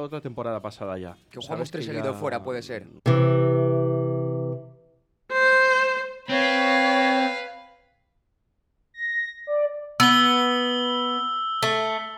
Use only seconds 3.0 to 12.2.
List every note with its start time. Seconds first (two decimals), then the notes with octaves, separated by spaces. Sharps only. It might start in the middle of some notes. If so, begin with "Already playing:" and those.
3.06 C3 E3
5.32 C5
6.29 C4 B4 C#5 F5
8.94 A#6
9.47 D5
10.00 B3 E6 G7
11.63 A3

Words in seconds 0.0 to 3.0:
otra temporada pasada ya. Que jugamos tres seguidos ya- fuera, puede ser.